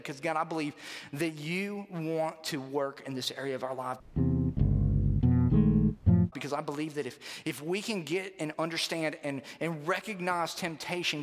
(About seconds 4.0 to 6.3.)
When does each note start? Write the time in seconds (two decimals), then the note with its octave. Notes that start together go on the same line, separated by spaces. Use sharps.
4.16 E2 C3
4.57 G1 C#2
5.23 F2 B2
5.50 A#1 D#3 G#3 A3
6.06 F#2 A2 F3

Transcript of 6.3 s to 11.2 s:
Because I believe that if, if we can get and understand and, and recognize temptation,